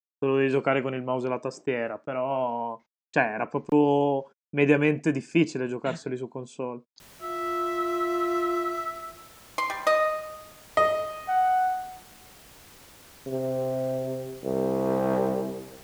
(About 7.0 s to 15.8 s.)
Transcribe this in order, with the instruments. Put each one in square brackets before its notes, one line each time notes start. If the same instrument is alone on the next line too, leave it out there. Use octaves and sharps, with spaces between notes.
[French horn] F4 [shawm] E5
[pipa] C6
G3
D#5
[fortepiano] D#5
[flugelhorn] F#5
[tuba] C3
C2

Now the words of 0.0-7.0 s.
te lo devi giocare con il mouse e la tastiera, però cioè, era proprio mediamente difficile giocarseli su console.